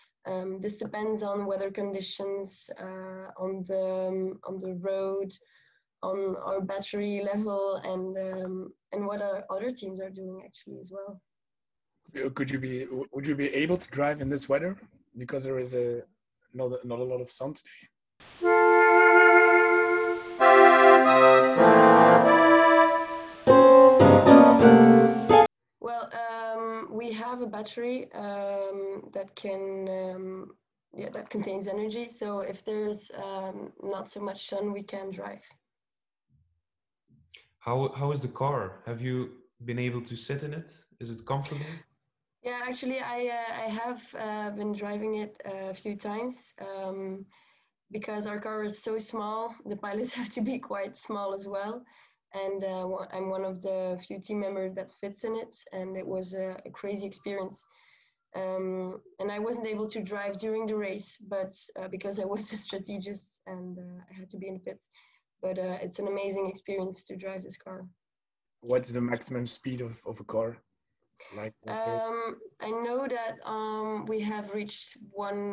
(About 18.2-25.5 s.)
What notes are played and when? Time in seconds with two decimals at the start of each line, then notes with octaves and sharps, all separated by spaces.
18.40 F4 A4
20.40 C4 F4 G4 E5
21.05 C3 C4 E5 D#6
21.56 A#2 E3 F3 A3 A#3 C4
22.25 E4 D5
23.47 C4 C#4 C5
23.99 G2 C#3 F3 G#3 B3 D#4
24.26 A#3 B3 C#4 D5 D#5 A5
24.59 C3 A3 A#3 F#5
25.29 G#4 A4 F5 G#5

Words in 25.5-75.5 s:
Well, um, we have a battery um, that can, um, yeah, that contains energy. So if there's um, not so much sun, we can drive. how, how is the car? Have you been able to sit in it? Is it comfortable? Yeah, actually, I uh, I have uh, been driving it a few times um, because our car is so small. The pilots have to be quite small as well, and uh, I'm one of the few team members that fits in it, and it was a, a crazy experience. Um, and I wasn't able to drive during the race, but uh, because I was a strategist and uh, I had to be in the pits. But uh, it's an amazing experience to drive this car. What's the maximum speed of, of a car? Like Um, I know that um, we have reached